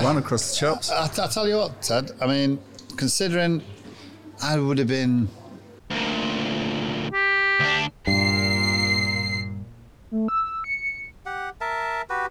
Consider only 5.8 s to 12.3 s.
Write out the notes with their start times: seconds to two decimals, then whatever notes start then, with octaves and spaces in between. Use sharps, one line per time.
5.91 D2 A#2
7.12 G4
7.60 D2 D4
8.07 G2 A#2 C7
10.11 A3
10.28 E6
10.64 C#7
11.26 G4 F#5
11.61 A#4 E5 A5
12.10 F#4 G4 B4